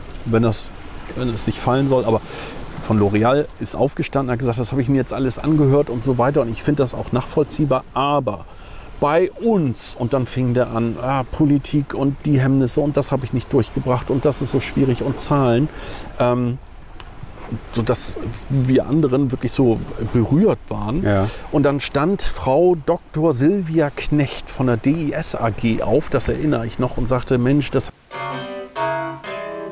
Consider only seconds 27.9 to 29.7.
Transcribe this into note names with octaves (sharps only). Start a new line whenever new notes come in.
C#3 F#3 D4
G3 B3 C4
C#3 E4 A#4 F#5
E3 G3 G#3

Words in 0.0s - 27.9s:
wenn, das, wenn das nicht fallen soll, aber von L'Oreal ist aufgestanden, hat gesagt, das habe ich mir jetzt alles angehört und so weiter und ich finde das auch nachvollziehbar, aber bei uns und dann fing der an, ah, Politik und die Hemmnisse und das habe ich nicht durchgebracht und das ist so schwierig und Zahlen. Ähm, sodass wir anderen wirklich so berührt waren. Ja. Und dann stand Frau Dr. Silvia Knecht von der DIS AG auf, das erinnere ich noch, und sagte, Mensch, das